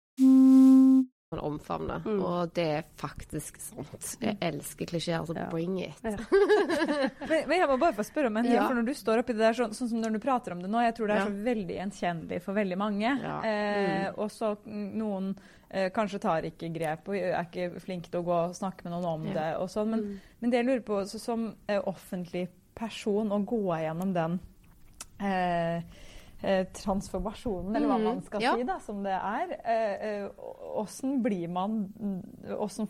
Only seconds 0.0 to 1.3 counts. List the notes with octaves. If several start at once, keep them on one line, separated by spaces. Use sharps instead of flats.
C4